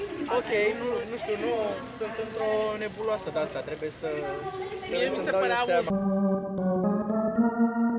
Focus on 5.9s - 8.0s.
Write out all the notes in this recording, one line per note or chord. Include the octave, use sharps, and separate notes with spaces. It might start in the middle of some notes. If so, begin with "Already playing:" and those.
Already playing: G3
F#3
G#3
A3
A#3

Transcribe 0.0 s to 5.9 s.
Ok, nu, nu știu, nu sunt într-o nebuloasă de asta, trebuie să... Mie trebuie mi să-mi se dau părea eu seama.